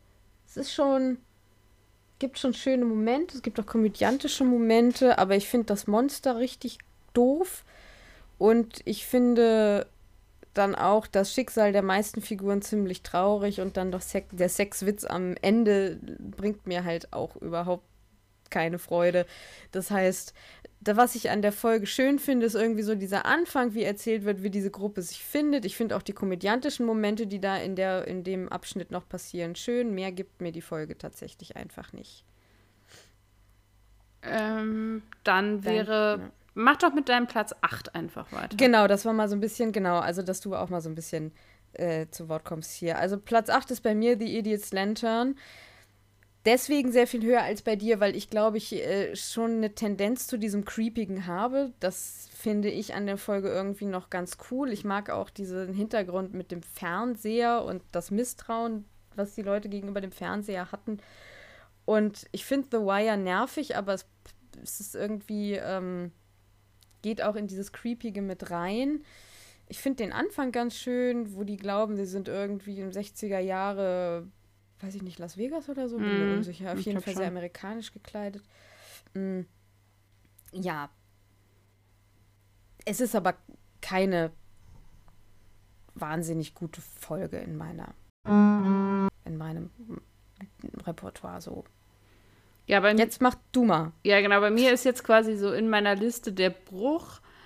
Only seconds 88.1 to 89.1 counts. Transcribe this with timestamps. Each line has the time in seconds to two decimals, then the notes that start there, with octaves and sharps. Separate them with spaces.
88.27 G#3
88.62 G3